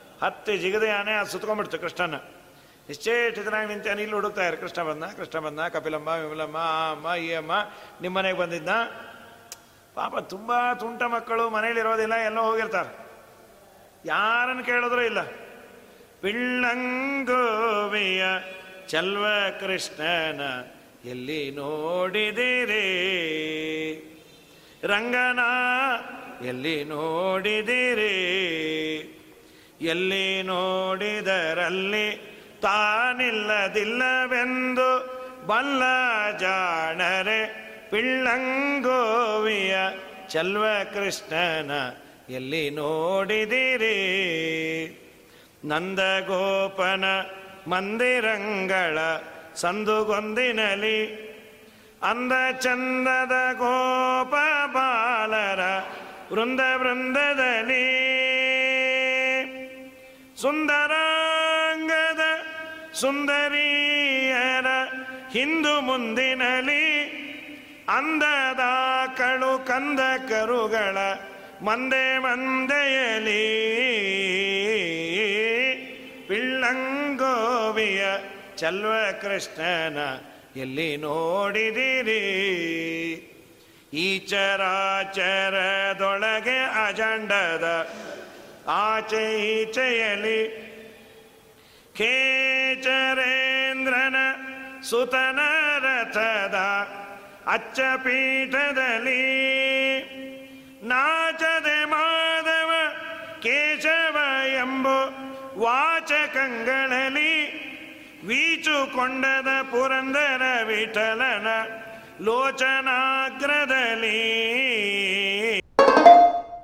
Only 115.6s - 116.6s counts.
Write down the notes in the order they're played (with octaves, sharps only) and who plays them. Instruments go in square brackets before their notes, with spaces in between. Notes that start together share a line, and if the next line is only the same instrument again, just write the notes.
[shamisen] C#5
C5
D#4
F5